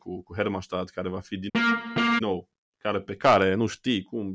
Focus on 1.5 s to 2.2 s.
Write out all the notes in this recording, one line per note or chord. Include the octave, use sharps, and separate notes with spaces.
A#3
A#3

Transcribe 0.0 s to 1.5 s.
cu, cu Hermannstadt, care va fi din